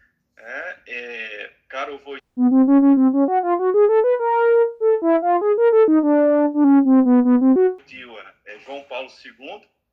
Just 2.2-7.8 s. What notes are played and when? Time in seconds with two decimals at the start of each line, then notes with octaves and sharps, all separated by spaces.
2.37 B3
2.51 C4
2.68 C#4
2.82 C#4
2.97 C4
3.13 C#4
3.28 F#4
3.43 F4
3.59 F#4
3.74 G#4
3.89 A4
4.04 B4
4.19 A#4
4.80 A4
5.02 E4
5.22 F4
5.41 G#4
5.58 A#4
5.72 A4
5.88 D#4
6.03 D4
6.54 D4
6.64 C#4
6.85 C4
7.05 B3
7.25 B3
7.41 C4
7.56 F#4